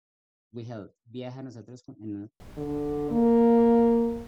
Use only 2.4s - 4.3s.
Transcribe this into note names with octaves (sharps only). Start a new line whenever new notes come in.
D3
A#3